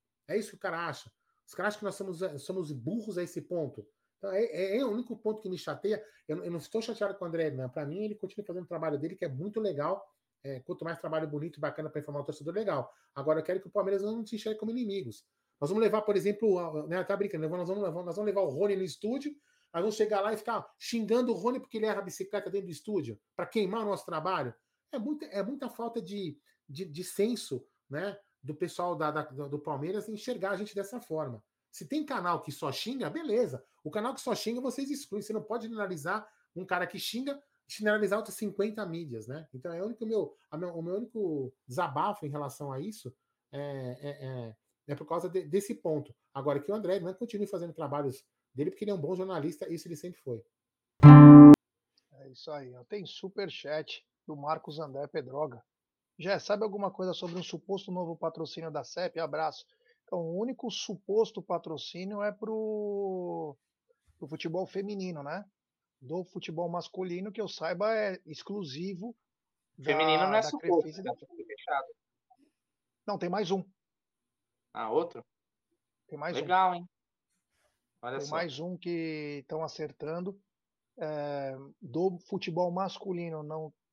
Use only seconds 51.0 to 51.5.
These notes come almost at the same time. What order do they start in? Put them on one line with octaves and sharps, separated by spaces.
D3 D4 C4